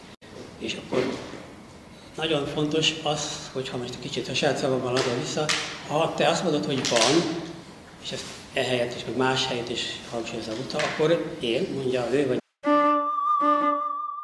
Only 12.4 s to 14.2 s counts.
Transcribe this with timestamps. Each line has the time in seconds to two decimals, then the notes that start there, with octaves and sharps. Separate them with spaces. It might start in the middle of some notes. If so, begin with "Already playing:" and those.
12.65 D4 D6
13.41 D4